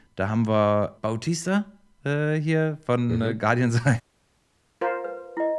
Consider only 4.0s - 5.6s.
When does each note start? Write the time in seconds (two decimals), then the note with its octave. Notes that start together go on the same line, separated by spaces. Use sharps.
4.81 F4 A#4 C5
5.04 B4
5.37 E4 D#5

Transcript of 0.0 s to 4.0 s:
Da haben wir Bautista, äh, hier von mhm. äh, Guardians,